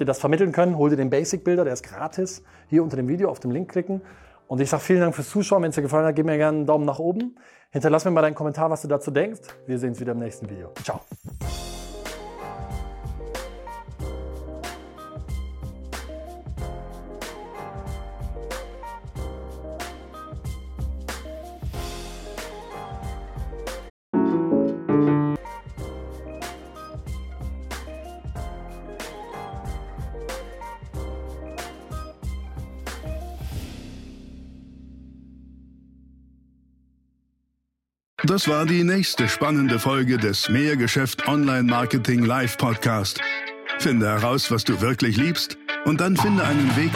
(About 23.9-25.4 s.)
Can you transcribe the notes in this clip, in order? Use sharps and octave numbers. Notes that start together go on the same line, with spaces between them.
F#3 A3 C#4 E4
E3
A3 C#4 G#4 C#5
D3 G#3 D4 A4
D3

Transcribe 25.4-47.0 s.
Das war die nächste spannende Folge des Mehrgeschäft Online Marketing Live Podcast. Finde heraus, was du wirklich liebst und dann finde einen Weg